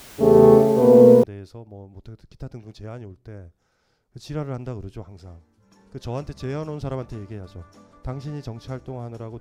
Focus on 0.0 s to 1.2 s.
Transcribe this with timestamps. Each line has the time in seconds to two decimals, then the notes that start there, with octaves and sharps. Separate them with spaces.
0.19 E2 C#3 A3 G4 G#4
0.77 B2 A3 A#3 B4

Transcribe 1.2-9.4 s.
데에서 뭐, 뭐 기타 등등 제안이 올때 그 지랄을 한다 그러죠 항상. 그 저한테 제안 온 사람한테 얘기하죠. 당신이 정치 활동하느라고